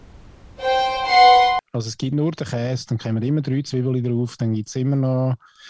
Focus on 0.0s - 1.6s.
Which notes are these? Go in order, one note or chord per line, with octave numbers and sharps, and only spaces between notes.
C5 G5
B4 F#5 C6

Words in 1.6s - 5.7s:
Also es gibt nur den Käse, dann kommen immer drei Zwiebeln drauf, dann gibt es immer noch